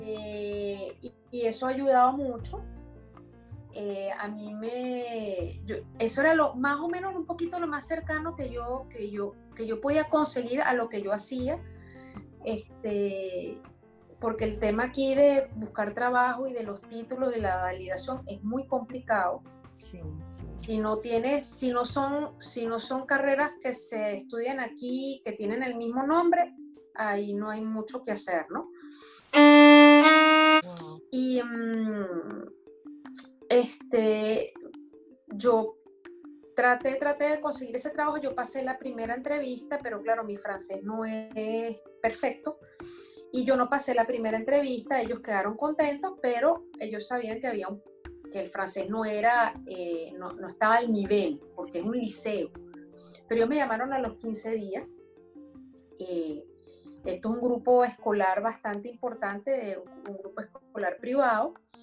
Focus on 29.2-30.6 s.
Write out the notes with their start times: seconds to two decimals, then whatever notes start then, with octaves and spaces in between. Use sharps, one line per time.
29.33 D4
30.03 D#4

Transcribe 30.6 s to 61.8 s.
Y mm, este, yo traté, traté de conseguir ese trabajo, yo pasé la primera entrevista, pero claro, mi francés no es perfecto y yo no pasé la primera entrevista, ellos quedaron contentos, pero ellos sabían que había un, que el francés no era, eh, no, no, estaba al nivel, porque es un liceo. Pero ellos me llamaron a los 15 días. Eh, esto es un grupo escolar bastante importante, un grupo escolar privado,